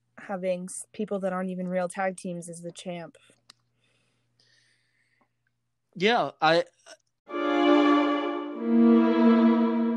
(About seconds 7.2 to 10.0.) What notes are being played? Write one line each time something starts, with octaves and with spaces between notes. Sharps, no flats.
D4 F4 G#4 C#5 D5
A#3 B3 E4